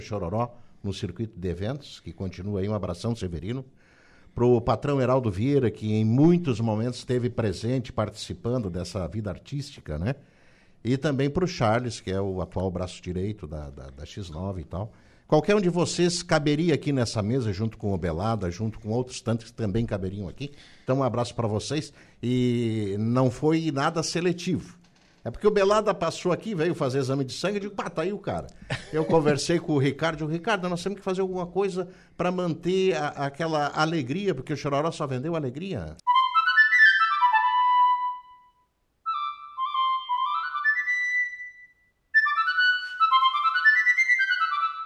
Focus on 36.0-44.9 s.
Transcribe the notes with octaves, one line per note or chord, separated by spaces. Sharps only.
B5
C6
E6
F#6
A6
B6
A6
G6
E6
D6
B5
A5
B5
E6
D6
C6
D6
C6
B5
C6
D6
E6
F#6
D6
A6
B6
B6
A6
D6
E6
F#6
F#6
E6
C6
C6
D6
E6
F#6
A6
B6
B6
C7
B6
G6
F#6
E6
D6
E6